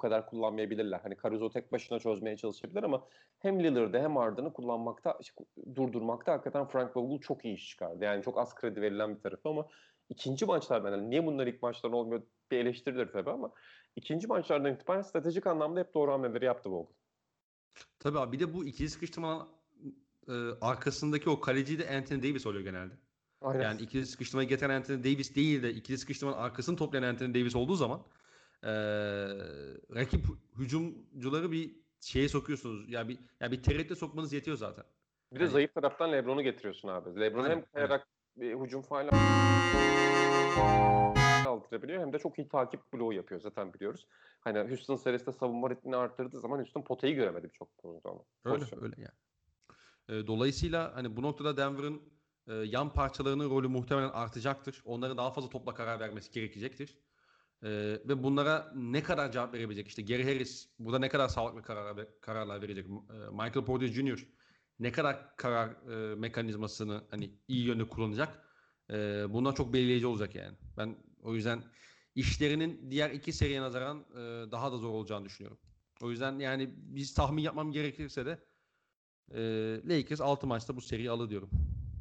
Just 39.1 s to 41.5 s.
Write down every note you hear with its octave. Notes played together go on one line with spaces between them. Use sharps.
G#2 F3 C4 C#4
C#3 D#4
B1 G#2 G5 A#5
C3 B3 G#4 F5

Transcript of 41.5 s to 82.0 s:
aldırabiliyor hem de çok iyi takip bloğu yapıyor zaten biliyoruz. Hani Houston serisinde savunma ritmini arttırdığı zaman Houston potayı göremedi birçok pozisyonda. Öyle öyle yani. E, dolayısıyla hani bu noktada Denver'ın e, yan parçalarının rolü muhtemelen artacaktır. Onların daha fazla topla karar vermesi gerekecektir. E, ve bunlara ne kadar cevap verebilecek? İşte Gary Harris burada ne kadar sağlıklı karar, kararlar verecek? E, Michael Porter Jr. ne kadar karar e, mekanizmasını hani iyi yönde kullanacak? E, bunlar çok belirleyici olacak yani. Ben o yüzden işlerinin diğer iki seriye nazaran e, daha da zor olacağını düşünüyorum. O yüzden yani biz tahmin yapmam gerekirse de e, Lakers 6 maçta bu seriyi alır diyorum.